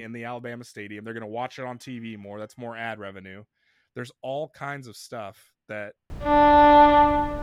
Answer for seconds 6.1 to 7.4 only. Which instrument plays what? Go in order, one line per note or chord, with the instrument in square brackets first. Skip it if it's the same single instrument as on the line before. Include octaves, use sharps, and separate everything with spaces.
[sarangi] D4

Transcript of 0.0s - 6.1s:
in the Alabama stadium. They're going to watch it on TV more. That's more ad revenue. There's all kinds of stuff that